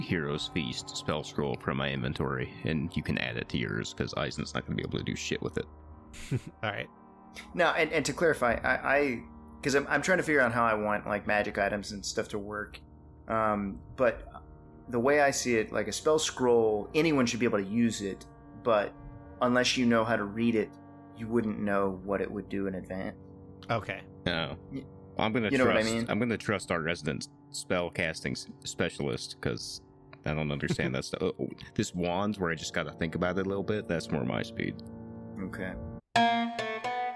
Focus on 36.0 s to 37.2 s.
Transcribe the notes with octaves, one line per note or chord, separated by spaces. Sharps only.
A#3
A3
B3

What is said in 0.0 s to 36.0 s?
Hero's Feast spell scroll from my inventory, and you can add it to yours because Eisen's not going to be able to do shit with it. All right. Now, and, and to clarify, I because I'm, I'm trying to figure out how I want like magic items and stuff to work. Um, but the way I see it, like a spell scroll, anyone should be able to use it, but unless you know how to read it, you wouldn't know what it would do in advance. Okay. No. Y- I'm going to you know what I trust. mean? I'm going to trust our resident spell casting specialist because I don't understand that stuff. Oh, this wands where I just got to think about it a little bit. That's more my speed. Okay.